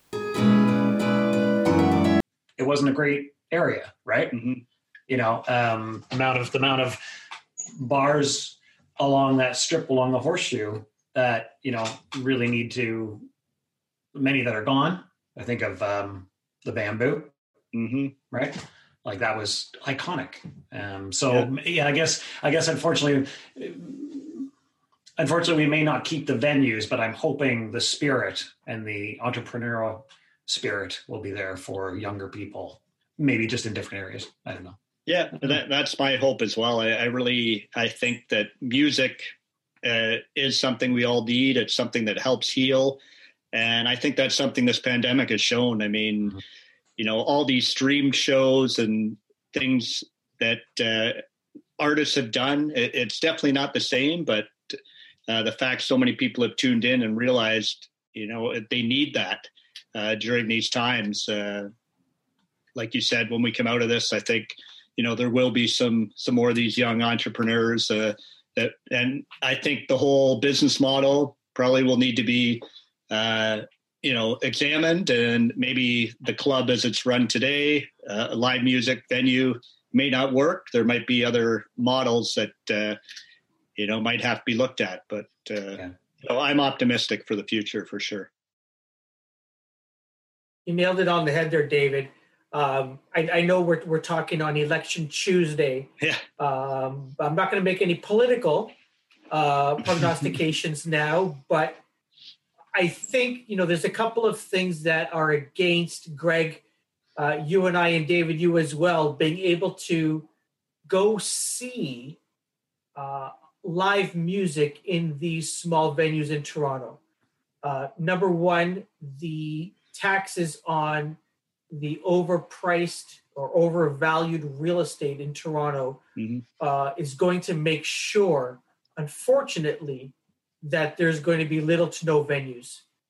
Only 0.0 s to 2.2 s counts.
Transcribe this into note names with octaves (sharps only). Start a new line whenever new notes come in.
G#4
B2 G#3 C#4 E4 G#4 B4
B4 D5
B2 G#3 C#4 E4 B4 D5
B4 D5
F#2 E3 G#3 C#4 E4 F#5
E5
D5
C#5 E5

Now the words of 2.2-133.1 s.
it wasn't a great area, right? Mm-hmm. You know um, amount of the amount of bars along that strip along the horseshoe that you know really need to many that are gone i think of um, the bamboo mm-hmm. right like that was iconic um, so yeah. yeah. i guess i guess unfortunately unfortunately we may not keep the venues but i'm hoping the spirit and the entrepreneurial spirit will be there for younger people maybe just in different areas i don't know yeah, that, that's my hope as well. I, I really I think that music uh, is something we all need. It's something that helps heal, and I think that's something this pandemic has shown. I mean, mm-hmm. you know, all these streamed shows and things that uh, artists have done. It, it's definitely not the same, but uh, the fact so many people have tuned in and realized, you know, they need that uh, during these times. Uh, like you said, when we come out of this, I think you know there will be some some more of these young entrepreneurs uh, that and I think the whole business model probably will need to be uh, you know examined and maybe the club as it's run today uh, a live music venue may not work there might be other models that uh, you know, might have to be looked at. But uh, yeah. so I'm optimistic for the future for sure. You nailed it on the head there, David. Um, I, I, know we're, we're talking on election Tuesday. Yeah. Um, I'm not going to make any political uh, prognostications now, but I think you know there's a couple of things that are against Greg, uh, you and I, and David, you as well, being able to go see uh, live music in these small venues in Toronto. Uh, number one, the taxes on the overpriced or overvalued real estate in Toronto mm-hmm. uh, is going to make sure, unfortunately, that there's going to be little to no venues